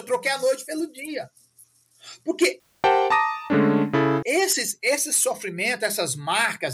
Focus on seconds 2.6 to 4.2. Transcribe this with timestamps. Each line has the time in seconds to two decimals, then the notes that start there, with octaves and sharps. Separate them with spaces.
2.84 G4 A#4 C5 F#5 G5 A5
3.10 A5 A#5 D6 D#6 A#6 D#7
3.50 D3 G#3 A3 C#4 D4
3.93 C#3 E4 A4